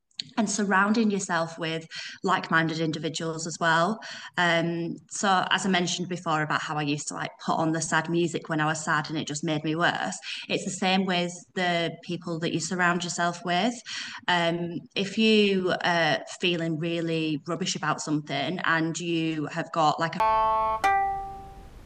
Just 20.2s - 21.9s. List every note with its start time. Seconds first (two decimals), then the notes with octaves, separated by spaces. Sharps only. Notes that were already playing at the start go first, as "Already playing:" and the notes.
Already playing: A3
20.84 G4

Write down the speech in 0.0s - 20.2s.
and surrounding yourself with like-minded individuals as well. Um, so as i mentioned before about how i used to like put on the sad music when i was sad and it just made me worse it's the same with the people that you surround yourself with. Um, if you are feeling really rubbish about something and you have got like a